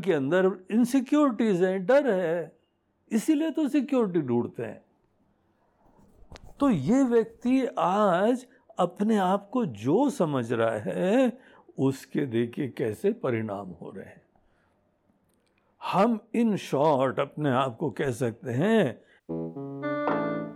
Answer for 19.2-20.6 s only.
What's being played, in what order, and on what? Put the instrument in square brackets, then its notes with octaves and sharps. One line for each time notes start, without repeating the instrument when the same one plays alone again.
[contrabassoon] E2
C#3
[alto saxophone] D4
[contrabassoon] A1 [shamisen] C#3 A3